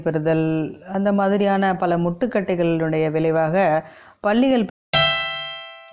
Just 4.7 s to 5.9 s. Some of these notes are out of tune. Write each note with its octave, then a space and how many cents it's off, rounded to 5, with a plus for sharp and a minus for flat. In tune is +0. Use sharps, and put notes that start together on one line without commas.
E5 +10 G5 +0 C6 +20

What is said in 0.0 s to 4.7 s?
பெறுதல் அந்த மாதிரியான பல முட்டுக்கட்டைகளுடைய விளைவாக பள்ளிகள்